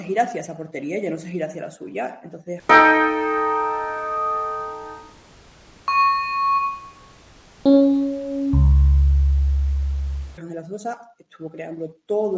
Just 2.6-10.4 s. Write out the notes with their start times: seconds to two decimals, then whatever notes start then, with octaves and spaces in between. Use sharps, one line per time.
2.69 D#4 A4 G5
5.88 C#6
7.66 C#4
8.53 C#2